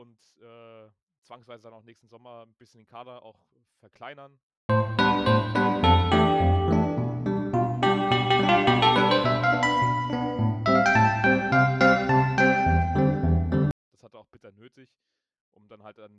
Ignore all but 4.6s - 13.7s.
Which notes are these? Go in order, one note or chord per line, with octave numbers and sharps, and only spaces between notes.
A2 C5
G3 B3 D4 B4
A2 C5
G3 B3 D4 B4
F2 A4
E3 A3 D4 G4
F2
E3 A3 D4
B2
G3 D4
B2 F4
G3 D4 G4
B2 G4
G4
G3 D4
F4
B2 G4
A4
G3 D4 B4
C5
B2 E5
F5
B3 D4
B5
B2
B3 D4
A2
G3 C4 E5
F5
G5
A2 A5
G3 C4 G5
C3 F5
G3 C4 F5
C3 A5
G3 C4 G5
E2
D3 G3 C4
E2
D3 G3 C4